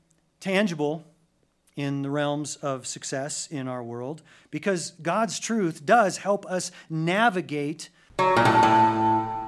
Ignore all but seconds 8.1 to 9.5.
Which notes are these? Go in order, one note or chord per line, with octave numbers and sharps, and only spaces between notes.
F#3
A#2
A2
A2